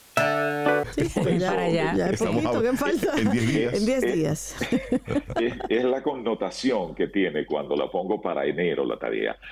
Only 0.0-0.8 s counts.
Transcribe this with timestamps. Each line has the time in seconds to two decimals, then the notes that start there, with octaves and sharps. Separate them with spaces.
0.17 D3 D5 E5
0.66 D4 F#4 B4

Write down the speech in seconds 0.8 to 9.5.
para ya. ya es poquito, ¿qué falta? En 10 días. En 10 días. Es, es, la connotación que tiene cuando la pongo para enero la tarea.